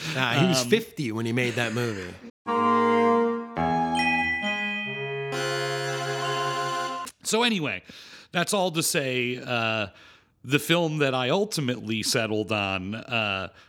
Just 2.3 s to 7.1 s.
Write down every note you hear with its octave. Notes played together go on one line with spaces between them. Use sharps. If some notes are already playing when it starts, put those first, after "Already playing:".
G#2 A#3 G5 C6
E2 G#5
B6 D#7 G7
G#3 B6 D#7 G7
C#3
C4 F4 F#6
C6 F7